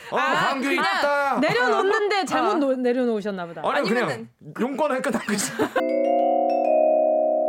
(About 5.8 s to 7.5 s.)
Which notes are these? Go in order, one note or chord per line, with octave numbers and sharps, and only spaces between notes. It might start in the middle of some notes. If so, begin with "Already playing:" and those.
Already playing: B3 D#4 F#4 C5 E5
C#5
F5
F#5
E5
D#5